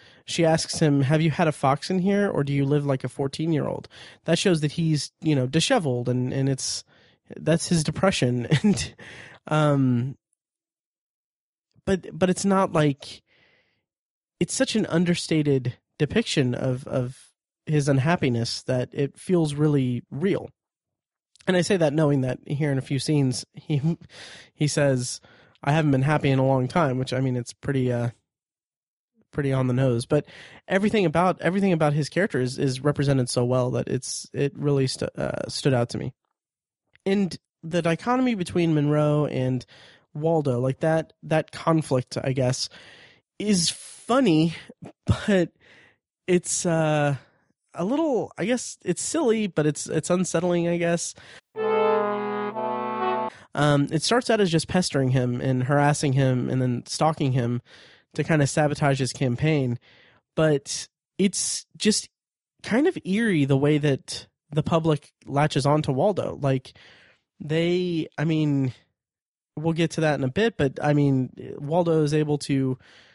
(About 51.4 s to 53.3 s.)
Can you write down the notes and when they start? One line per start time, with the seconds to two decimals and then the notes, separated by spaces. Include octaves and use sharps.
51.56 B2 G#3 A4
52.51 B2 A3
52.98 F#4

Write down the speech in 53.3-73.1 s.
Um, it starts out as just pestering him and harassing him and then stalking him to kind of sabotage his campaign. But it's just kind of eerie the way that the public latches on to waldo. Like they i mean we'll get to that in a bit but i mean waldo is able to